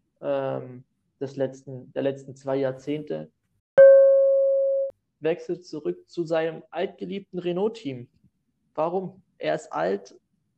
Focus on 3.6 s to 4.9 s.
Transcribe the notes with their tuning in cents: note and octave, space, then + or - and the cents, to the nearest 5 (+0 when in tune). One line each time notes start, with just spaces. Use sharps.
C#5 -30